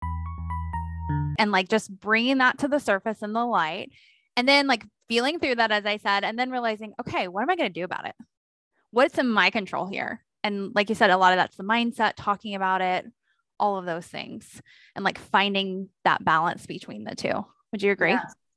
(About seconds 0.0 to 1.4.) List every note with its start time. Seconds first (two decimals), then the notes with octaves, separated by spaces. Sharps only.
0.02 E2 B5
0.26 C#6
0.38 E2
0.50 B5
0.73 E2 A#5
1.09 D3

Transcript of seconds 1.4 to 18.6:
And like just bringing that to the surface in the light. And then like feeling through that, as I said, and then realizing, okay, what am I going to do about it? What's in my control here? And like you said, a lot of that's the mindset, talking about it, all of those things, and like finding that balance between the two. Would you agree? Yes.